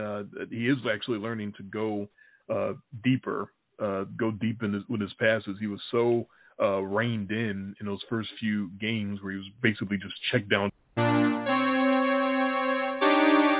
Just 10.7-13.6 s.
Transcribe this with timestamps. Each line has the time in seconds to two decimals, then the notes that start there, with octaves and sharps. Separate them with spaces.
10.96 A#2 D4
11.46 C4 C#5
13.01 D4 D#4 G4 C#5 D6